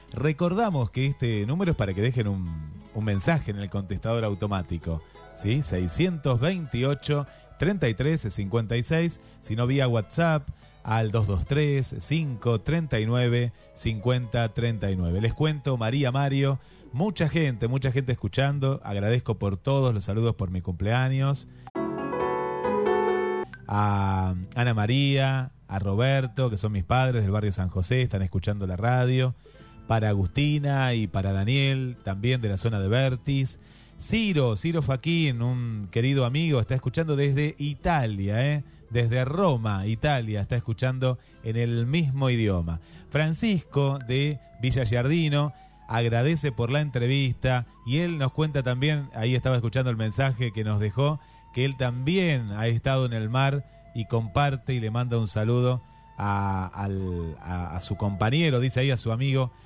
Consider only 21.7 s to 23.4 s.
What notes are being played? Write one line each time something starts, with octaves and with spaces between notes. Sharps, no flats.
D2 C#3 F#3 C#4 E4
C#4
B4
F#4 A4
G#2 G#3 G#4 B4
F#4 A4
F#4 A4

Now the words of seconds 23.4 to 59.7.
a Ana María, a Roberto, que son mis padres del barrio San José, están escuchando la radio, para Agustina y para Daniel, también de la zona de Vertis. Ciro, Ciro Faquín, un querido amigo, está escuchando desde Italia, ¿eh? desde Roma, Italia, está escuchando en el mismo idioma. Francisco de Villa Giardino agradece por la entrevista y él nos cuenta también, ahí estaba escuchando el mensaje que nos dejó, que él también ha estado en el mar y comparte y le manda un saludo a, su compañero, dice ahí a su amigo.